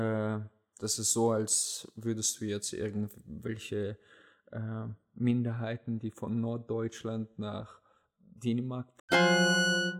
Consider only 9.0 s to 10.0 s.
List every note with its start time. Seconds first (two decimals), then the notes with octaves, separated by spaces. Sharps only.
9.12 F3 F#3 F4 C5 G#5 F#6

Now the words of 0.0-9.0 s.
äh, das ist so, als würdest du jetzt irgendwelche äh, Minderheiten, die von Norddeutschland nach Dänemark